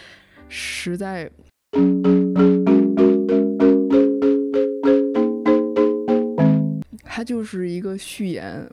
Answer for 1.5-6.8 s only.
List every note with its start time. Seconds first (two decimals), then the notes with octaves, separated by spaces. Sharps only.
1.73 F#3 C#4 G#4
2.04 F#3 C#4 G#4
2.36 F#3 C#4 G#4
2.67 G#3 C#4 F#4 A#4
2.97 G#3 C#4 F#4 A#4
3.29 G#3 C#4 F#4 A#4
3.60 G#3 C#4 F#4 A#4
3.90 C#4 G#4 C5
4.22 C#4 G#4 C5
4.52 C#4 G#4 C5
4.84 C#4 G#4 C5
5.14 A#3 D#4 G#4 C5
5.45 A#3 D#4 G#4 C5
5.76 A#3 D#4 G#4 C5
6.08 A#3 D#4 G#4 C5
6.38 D#3 G#3 C4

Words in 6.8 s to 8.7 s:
它就是一个序言。